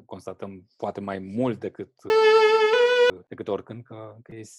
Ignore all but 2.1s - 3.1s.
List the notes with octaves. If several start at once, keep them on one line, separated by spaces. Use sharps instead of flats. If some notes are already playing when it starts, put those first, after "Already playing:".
Already playing: A4
B4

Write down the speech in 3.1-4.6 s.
decât oricând că, că e